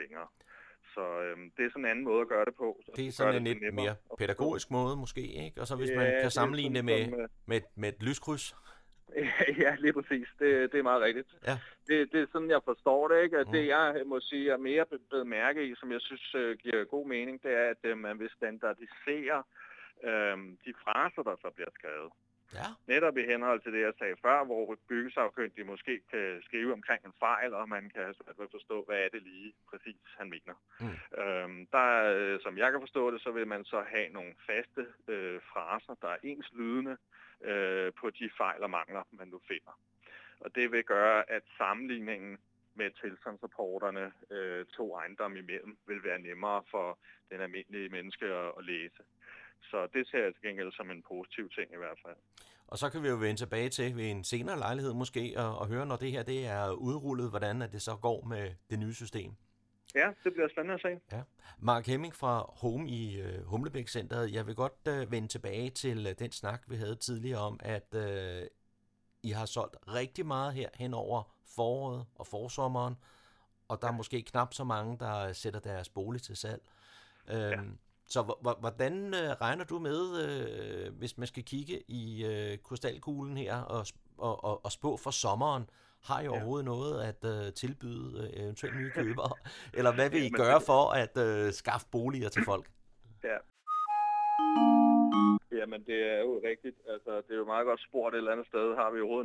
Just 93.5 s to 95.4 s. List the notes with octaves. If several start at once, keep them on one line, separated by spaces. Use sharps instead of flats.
D#6
G#5
D#4
A#3 D4 F5
G#3 D#4 C#6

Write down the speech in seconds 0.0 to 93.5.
længere. Så øhm, det er sådan en anden måde at gøre det på. Så det er sådan en lidt mere pædagogisk måde måske, ikke? Og så hvis ja, man kan sammenligne det, med, som, øh, med, med et lyskryds. ja, lige præcis. Det, det er meget rigtigt. Ja. Det, det er sådan, jeg forstår det. Ikke? At mm. Det, jeg må sige, er mere blevet mærke i, som jeg synes uh, giver god mening, det er, at uh, man vil standardisere uh, de fraser, der så bliver skrevet. Ja. Netop i henhold til det, jeg sagde før, hvor byggesagkyndige måske kan skrive omkring en fejl, og man kan forstå, hvad er det lige præcis, han mener. Mm. Øhm, der, øh, som jeg kan forstå det, så vil man så have nogle faste øh, fraser, der er ens lydende øh, på de fejl og mangler, man nu finder. Og det vil gøre, at sammenligningen med tilstandsrapporterne øh, to ejendomme imellem vil være nemmere for den almindelige menneske at, at læse. Så det ser jeg til gengæld som en positiv ting i hvert fald. Og så kan vi jo vende tilbage til ved en senere lejlighed måske og, og høre, når det her det er udrullet, hvordan det så går med det nye system. Ja, det bliver spændende at se. Ja. Mark Hemming fra Home i uh, Humlebæk Centeret. Jeg vil godt uh, vende tilbage til uh, den snak, vi havde tidligere om, at uh, I har solgt rigtig meget her hen over foråret og forsommeren, og der er måske knap så mange, der sætter deres bolig til salg. Uh, ja. Så hvordan øh, regner du med, øh, hvis man skal kigge i øh, krystalkuglen her og, og, og, og spå for sommeren, har I overhovedet ja. noget at øh, tilbyde øh, eventuelt nye købere? Eller hvad vil I gøre for at øh, skaffe boliger til folk? Ja,